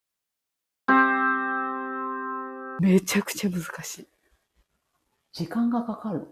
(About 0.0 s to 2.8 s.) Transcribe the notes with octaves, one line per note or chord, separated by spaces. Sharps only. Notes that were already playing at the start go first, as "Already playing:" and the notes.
C4 G4